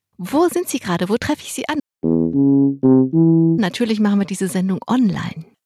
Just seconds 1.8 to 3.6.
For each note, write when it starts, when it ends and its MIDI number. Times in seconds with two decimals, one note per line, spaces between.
2.03 2.28 40
2.34 2.68 49
2.83 3.01 48
3.14 3.55 52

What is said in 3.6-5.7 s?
Natürlich machen wir diese Sendung online.